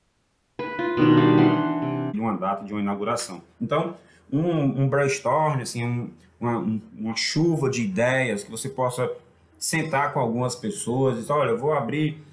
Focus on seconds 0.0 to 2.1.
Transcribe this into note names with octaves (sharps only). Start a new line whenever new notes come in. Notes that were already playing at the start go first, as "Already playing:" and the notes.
B4
F4
B2 D#3 D4
G3 F5
E3 F#5 C6
C3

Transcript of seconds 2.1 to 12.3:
de uma data de uma inauguração. Então, um, um brainstorm, assim, um, uma, uma chuva de ideias que você possa sentar com algumas pessoas e dizer, olha, eu vou abrir